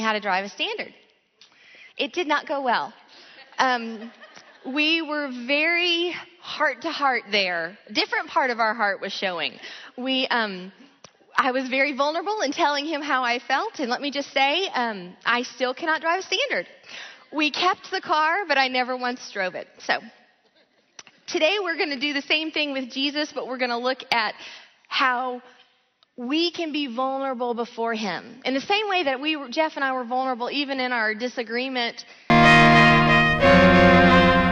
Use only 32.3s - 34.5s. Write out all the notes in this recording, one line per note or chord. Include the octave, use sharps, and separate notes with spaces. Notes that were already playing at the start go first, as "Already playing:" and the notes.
Already playing: D#3 A#3 F4
D#5
D#5
D#5
F#2 F3 C4 F4 C#5
C#5
C5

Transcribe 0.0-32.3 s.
how to drive a standard. It did not go well. Um, we were very heart to heart there. Different part of our heart was showing. We um, I was very vulnerable in telling him how I felt, and let me just say, um, I still cannot drive a standard. We kept the car, but I never once drove it. So, today we're going to do the same thing with Jesus, but we're going to look at how we can be vulnerable before Him. In the same way that we, Jeff and I were vulnerable even in our disagreement